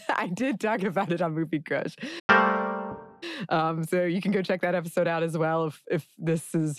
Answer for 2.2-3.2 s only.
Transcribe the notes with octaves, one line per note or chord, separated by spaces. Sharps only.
G3 A3 A#3 A#4 C5 D5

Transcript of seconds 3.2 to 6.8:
Um, so you can go check that episode out as well if if this is